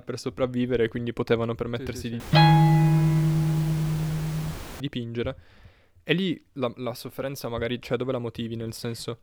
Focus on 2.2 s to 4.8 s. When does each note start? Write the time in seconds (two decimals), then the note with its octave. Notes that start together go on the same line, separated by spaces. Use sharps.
2.33 D#3 E3 D#5 G#5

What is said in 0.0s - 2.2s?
per sopravvivere, quindi potevano permettersi sì, sì, di sì.